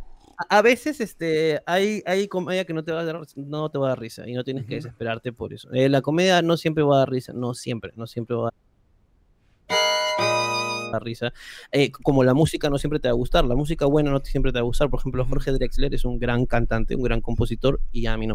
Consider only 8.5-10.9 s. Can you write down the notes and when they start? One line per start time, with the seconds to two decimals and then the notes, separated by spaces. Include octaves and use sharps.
9.70 G#4 A#4 D#5 F#5 B5 F#6 C7
10.19 A#2 G#3 D#6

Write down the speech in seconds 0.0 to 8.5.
a veces este, hay, hay comedia que no te va a dar, no te va a dar risa y no tienes que desesperarte por eso. Eh, la comedia no siempre va a dar risa, no siempre, no siempre va a